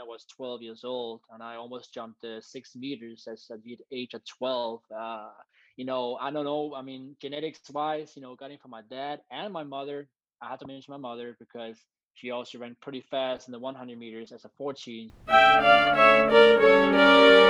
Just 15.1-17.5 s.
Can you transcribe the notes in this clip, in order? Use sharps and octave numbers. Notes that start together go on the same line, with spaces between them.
D3 A3 C#4 E5 G5
D5 F5
C#5 E5
A#4 D5
G3 C#4 A4 C#5
A#4 D5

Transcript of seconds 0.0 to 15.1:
I was 12 years old and I almost jumped uh, six meters as at the age of 12. Uh, you know, I don't know. I mean, genetics wise, you know, got it from my dad and my mother. I had to mention my mother because she also ran pretty fast in the 100 meters as a 14.